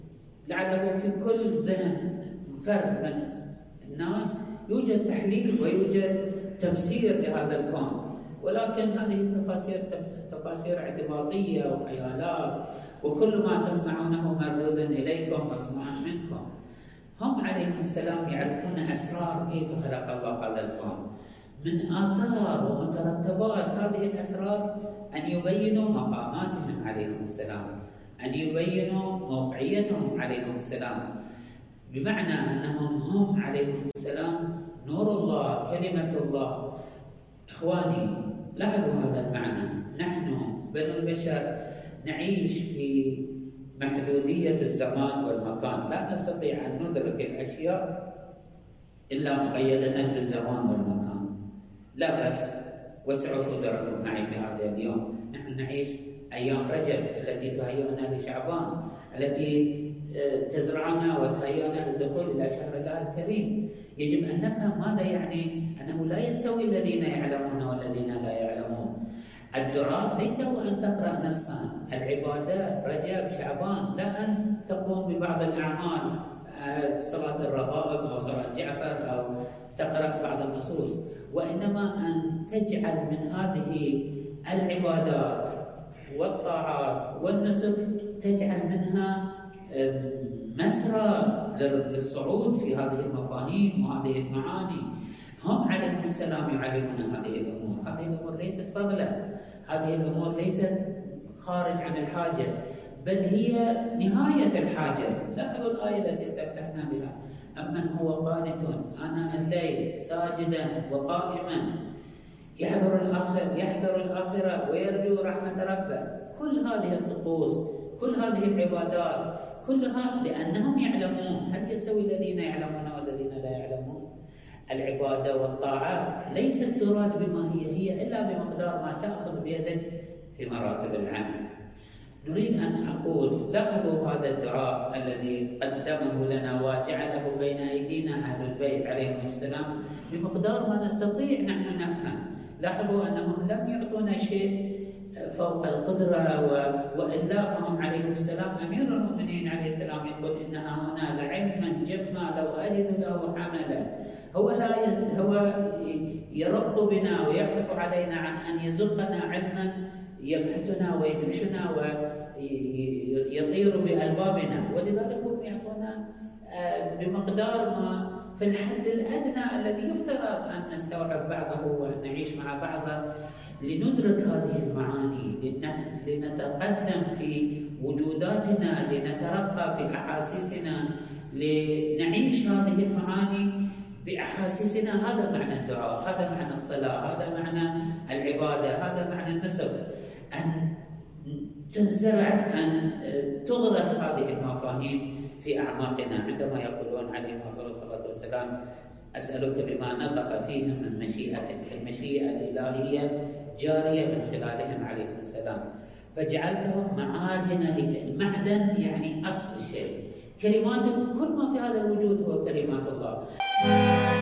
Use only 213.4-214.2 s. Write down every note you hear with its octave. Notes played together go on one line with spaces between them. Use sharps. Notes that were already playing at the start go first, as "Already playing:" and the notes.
Already playing: G5
G#2 F3 G#3 B3